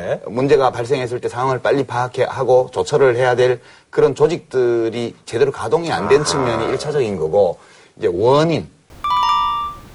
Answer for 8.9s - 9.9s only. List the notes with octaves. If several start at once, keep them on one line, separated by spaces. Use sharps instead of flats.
D6
B5
D6
A#5
D6